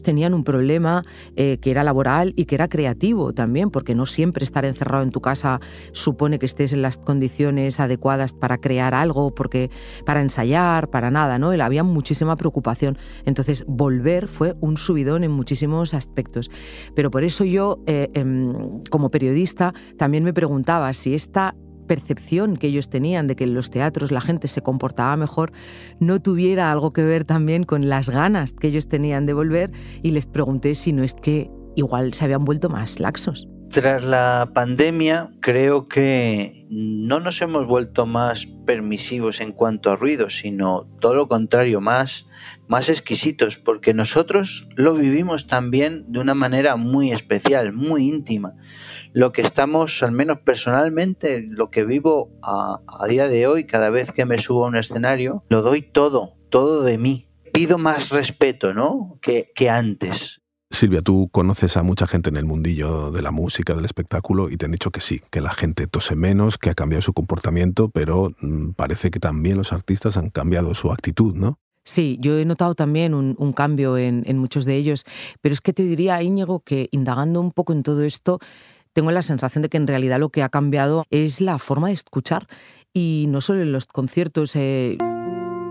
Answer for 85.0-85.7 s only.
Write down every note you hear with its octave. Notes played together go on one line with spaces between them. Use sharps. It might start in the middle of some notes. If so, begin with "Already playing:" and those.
Already playing: A#2 F4 F5
F#3